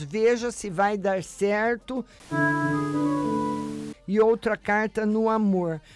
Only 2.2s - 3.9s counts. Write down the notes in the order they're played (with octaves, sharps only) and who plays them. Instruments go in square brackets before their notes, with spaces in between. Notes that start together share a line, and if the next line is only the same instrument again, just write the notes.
[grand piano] D3 [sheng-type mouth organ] E4
[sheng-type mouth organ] E4
[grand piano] D3
[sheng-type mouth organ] G#4
[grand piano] D4 [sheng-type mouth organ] B4
[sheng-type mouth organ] C#5
B4
[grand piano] A3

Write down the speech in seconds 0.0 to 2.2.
Veja se vai dar certo.